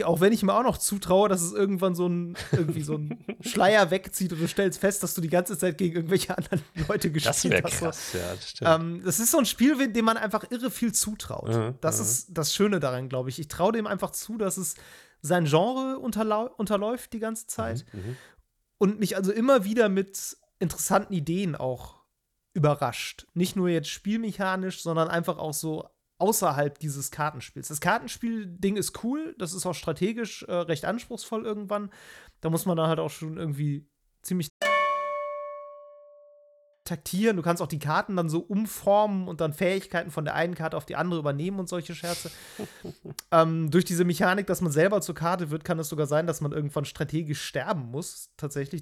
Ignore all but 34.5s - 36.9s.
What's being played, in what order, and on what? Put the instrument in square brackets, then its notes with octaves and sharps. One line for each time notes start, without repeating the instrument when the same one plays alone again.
[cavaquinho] D5 C#6